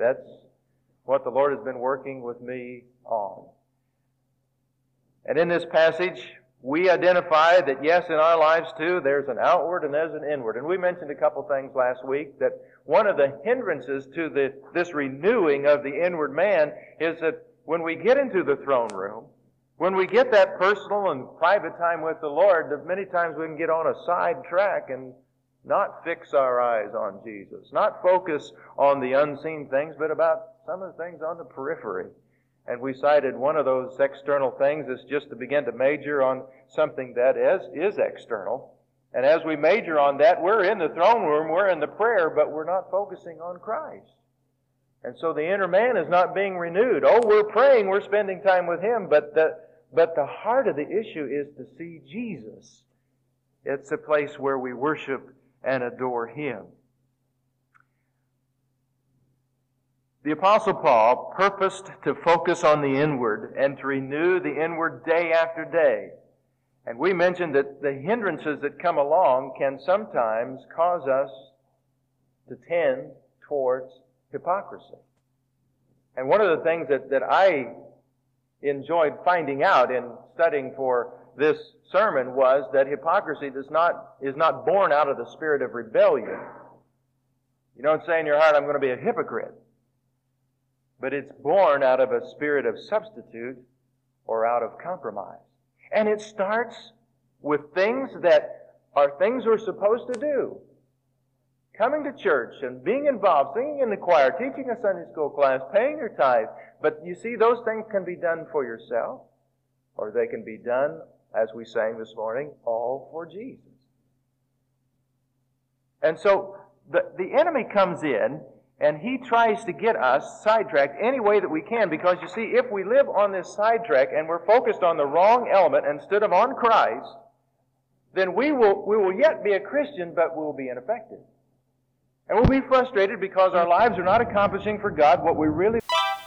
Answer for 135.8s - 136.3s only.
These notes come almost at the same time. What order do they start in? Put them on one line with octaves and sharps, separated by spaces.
B5 E5 D6 G5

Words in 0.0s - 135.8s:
That's what the Lord has been working with me on. And in this passage, we identify that yes, in our lives too, there's an outward and there's an inward. And we mentioned a couple things last week that one of the hindrances to the, this renewing of the inward man is that when we get into the throne room, when we get that personal and private time with the Lord, many times we can get on a side track and not fix our eyes on Jesus, not focus on the unseen things, but about some of the things on the periphery. And we cited one of those external things is just to begin to major on something that is, is external. And as we major on that, we're in the throne room, we're in the prayer, but we're not focusing on Christ. And so the inner man is not being renewed. Oh, we're praying, we're spending time with Him, but the, but the heart of the issue is to see Jesus. It's a place where we worship and adore Him. The apostle Paul purposed to focus on the inward and to renew the inward day after day. And we mentioned that the hindrances that come along can sometimes cause us to tend towards hypocrisy. And one of the things that, that I enjoyed finding out in studying for this sermon was that hypocrisy does not, is not born out of the spirit of rebellion. You don't say in your heart, I'm going to be a hypocrite. But it's born out of a spirit of substitute or out of compromise. And it starts with things that are things we're supposed to do coming to church and being involved, singing in the choir, teaching a Sunday school class, paying your tithe. But you see, those things can be done for yourself, or they can be done, as we sang this morning, all for Jesus. And so the, the enemy comes in and he tries to get us sidetracked any way that we can because you see, if we live on this sidetrack and we're focused on the wrong element instead of on Christ, then we will, we will yet be a Christian, but we'll be ineffective. And we'll be frustrated because our lives are not accomplishing for God what we really